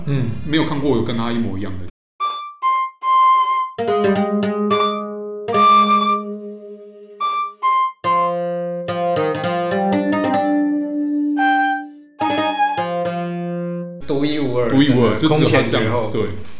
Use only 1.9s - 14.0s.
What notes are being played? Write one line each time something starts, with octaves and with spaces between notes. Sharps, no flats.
D6
C6
C6
A#3
G#3
G3
G#3
G#3
G#3 D6
A#3
G#3 D6
D6
C6
F3 C6
F3
D#3
D#3
F3
G3
D4
D#4
C4
D4
G5
D#4 G#5
D4
D#4
F3
F3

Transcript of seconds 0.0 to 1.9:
嗯，没有看过有跟它一模一样的。